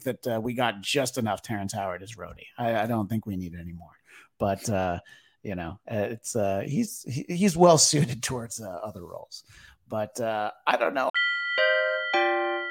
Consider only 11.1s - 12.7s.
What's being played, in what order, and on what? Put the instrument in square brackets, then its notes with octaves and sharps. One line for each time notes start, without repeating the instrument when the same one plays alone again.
[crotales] F6 B6 G7
[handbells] C5 D#5 G6
F4 D5 G5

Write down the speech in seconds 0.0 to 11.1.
that uh, we got just enough Terrence Howard as Rhodey. I, I don't think we need any more. But uh, you know, uh, it's he's he, he's well suited towards other roles. But I don't know.